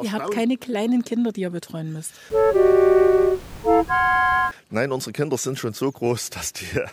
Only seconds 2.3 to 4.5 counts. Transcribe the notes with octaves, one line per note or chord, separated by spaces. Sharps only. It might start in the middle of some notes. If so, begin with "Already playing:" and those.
A4 C#5
F#4 G4 D5 D#5
E4 A4 F5 A#5
F#5 C6 F6 G#6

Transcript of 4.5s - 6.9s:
Nein, unsere Kinder sind schon so groß, dass die